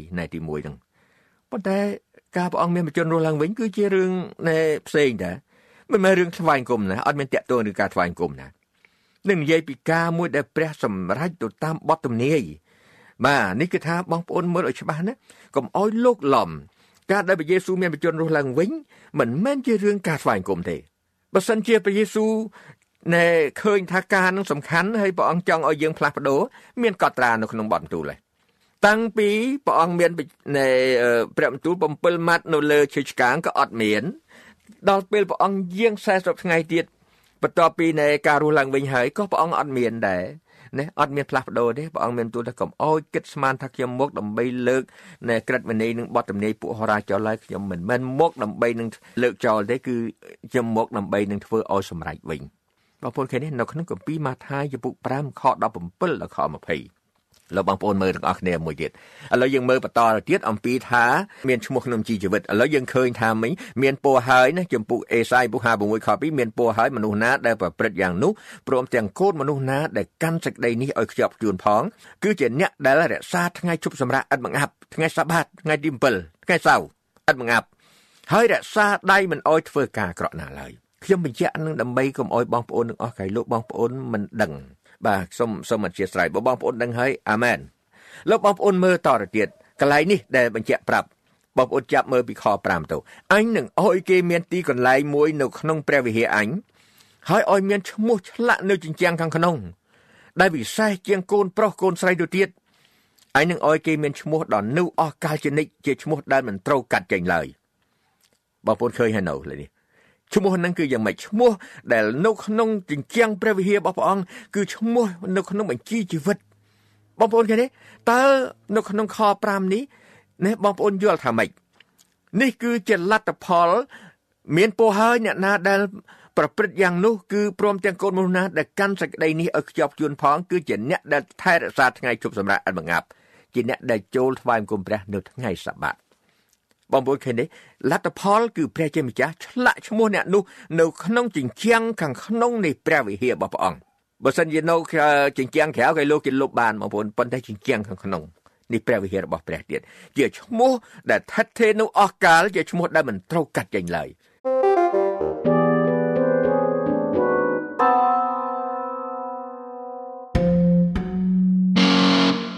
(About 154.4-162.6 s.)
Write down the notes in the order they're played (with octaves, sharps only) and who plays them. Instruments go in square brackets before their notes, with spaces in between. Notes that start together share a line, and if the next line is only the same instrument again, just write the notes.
[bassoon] C4
G4
F4
G3
D#2
[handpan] E3 B3 G4 G#4 D5
G#4 B4
C4 B4 C5
C4 G#4 C#5
A3 C4 D4
D4 D#4 F#4 B4
[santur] B3 C4 A5
[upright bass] F3
F#3
[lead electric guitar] A#3 C#4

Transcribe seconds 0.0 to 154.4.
ណែទី1ហ្នឹង ប៉ុន្តែការព្រះអង្គមានបជនរស់ឡើងវិញគឺជារឿងណែផ្សេងដែរមិនមែនរឿងថ្វាយគុំណាអត់មានតាក់ទងនឹងការថ្វាយគុំណានឹងនិយាយពីការមួយដែលព្រះសម្រេចទៅតាមបទទំនាយបាទនេះគឺថាបងប្អូនមើលឲ្យច្បាស់ណាកុំអោយលោកឡំការដែលព្រះយេស៊ូវមានបជនរស់ឡើងវិញមិនមែនជារឿងការថ្វាយគុំទេបើសិនជាព្រះយេស៊ូវណែឃើញថាការនឹងសំខាន់ហើយព្រះអង្គចង់ឲ្យយើងផ្លាស់ប្ដូរមានកត់ត្រានៅក្នុងបទបន្ទូលហើយតាំងពីព្រះអង្គមានណែ ព្រះបន្ទូល7ម៉ាត់នៅលើឈើឆ្កាងក៏អត់មាន ដល់ពេលព្រះអង្គយាង40ថ្ងៃទៀត បន្ទាប់ពីនៃការរស់ឡើងវិញហើយក៏ព្រះអង្គអត់មានដែរណាអត់មានផ្លាស់ប្ដូរទេព្រះអង្គមានទូលថាកុំអោយគិតស្មានថាខ្ញុំមកដើម្បីលើកនៃក្រិតវិន័យនឹងបទទំនាយពួកហោរាចោលឡើយខ្ញុំមិនមែនមកដើម្បីនឹងលើកចោលទេគឺខ្ញុំមកដើម្បីនឹងធ្វើឲ្យសម្រេចវិញ បងប្អូនឃើញនេះនៅក្នុងគម្ពីរម៉ាថាយជំពូក5ខ17ដល់ខ20 លោកបងប្អូនមើលទាំងអស់គ្នាមួយទៀតឥឡូវយើងមើលបន្តទៅទៀតអំពីថា មានឈ្មោះក្នុងជីជីវិតឥឡូវយើងឃើញថាមិញមានពរហើយណាចំពុកអេសាយពុក56ខ2មានពរហើយមនុស្សណាដែលប្រព្រឹត្តយ៉ាងនោះ ព្រមទាំងកូនមនុស្សណាដែលកាន់សេចក្តីនេះឲ្យខ្ជាប់ខ្ជួនផង គឺជាអ្នកដែលរក្សាថ្ងៃជប់សម្រាប់ឥតបង្អាប់ថ្ងៃសបាតថ្ងៃទី7ថ្ងៃសៅរ៍ ឥតបង្អាប់ហើយរក្សាដៃមិនអោយធ្វើការអាក្រក់ណាឡើយខ្ញុំបញ្ជាក់នឹងដើម្បីកុំអោយបងប្អូនទាំងអស់កាយលោកបងប្អូនមិនដឹងបាទសូមសូមអធិស្ឋានបងប្អូនដឹងហើយអាមែនលោកបងប្អូនមើលតទៅទៀតកន្លែងនេះដែលបញ្ជាក់ប្រាប់ បងប្អូនចាប់មើលពីខ5ទៅ អញនឹងអោយគេមានទីកន្លែងមួយនៅក្នុងព្រះវិហារអញហើយអោយមានឈ្មោះឆ្លាក់នៅជញ្ជាំងខាងក្នុងដែលវិសេសជាងកូនប្រុសកូនស្រីទៅទៀតអញនឹងអោយគេមានឈ្មោះដ៏នៅអស់កាលជានិច្ចជាឈ្មោះដែលមិនត្រូវកាត់ចេញឡើយបងប្អូនឃើញហើយនៅលើនេះឈ្មោះហ្នឹងគឺយ៉ាងម៉េចឈ្មោះដែលនៅក្នុងជញ្ជាំងព្រះវិហាររបស់ព្រះអង្គគឺឈ្មោះនៅក្នុងបញ្ជីជីវិតបងប្អូនឃើញទេតើ នៅក្នុងខ5នេះ នេះបងប្អូនយល់ថាម៉េចនេះគឺជាលទ្ធផលមានពោហើយអ្នកណាដែលប្រព្រឹត្តយ៉ាងនោះគឺព្រមទាំងកូនមនុស្សណាដែលកាន់សេចក្តីនេះឲ្យខ្ជាប់ខ្ជួនផង គឺជាអ្នកដែលថែរក្សាថ្ងៃជប់សម្រាប់អត់បង្ងាប់ជាអ្នកដែលចូលថ្វាយបង្គំព្រះនៅថ្ងៃសបាតបងប្អូនឃើញទេលទ្ធផលគឺព្រះជាម្ចាស់ឆ្លាក់ឈ្មោះអ្នកនោះនៅក្នុងជញ្ជាំងខាងក្នុងនៃព្រះវិហាររបស់ព្រះអង្គបើសិនជានៅជញ្ជាំងក្រៅគេលោកគេលុបបានបងប្អូនប៉ុន្តែជញ្ជាំងខាងក្នុងនេះព្រះវិហាររបស់ព្រះទៀតជាឈ្មោះដែលថិតថេរនៅអស់កាលជាឈ្មោះដែលមិនត្រូវកាត់ចេញឡើយ